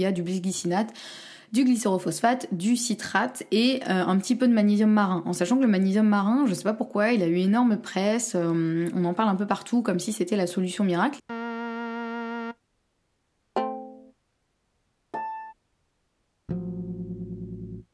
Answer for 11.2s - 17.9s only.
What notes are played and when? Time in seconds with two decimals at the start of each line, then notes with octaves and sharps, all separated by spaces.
11.29 A#3
13.56 A3 C4
15.14 A5
16.49 A1 F3 F#3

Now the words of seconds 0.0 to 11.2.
a du bisglycinate, du glycérophosphate, du citrate et euh, un petit peu de magnésium marin. En sachant que le magnésium marin, je sais pas pourquoi, il a eu énorme presse, euh, on en parle un peu partout comme si c'était la solution miracle.